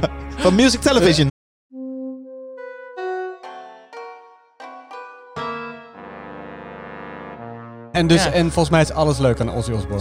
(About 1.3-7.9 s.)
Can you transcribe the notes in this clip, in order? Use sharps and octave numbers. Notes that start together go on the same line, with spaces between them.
C4
C5
B4
F#4 F5
F#3 A3 C4
F#4 A#4
C4 E4 F#4
G4 B4
E3 A#3 E4 E5
D2 G2 F3 A#3
A#2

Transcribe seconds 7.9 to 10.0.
En, dus, Ja. en volgens mij is alles leuk aan Ozzy Osbourne.